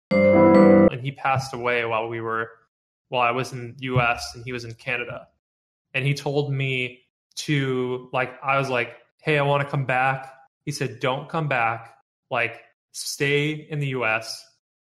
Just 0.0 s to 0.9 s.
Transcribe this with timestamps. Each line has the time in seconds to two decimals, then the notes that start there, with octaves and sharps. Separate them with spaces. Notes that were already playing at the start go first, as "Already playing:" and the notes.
0.11 G2 C5
0.33 E3 B3 E4
0.54 G2 B4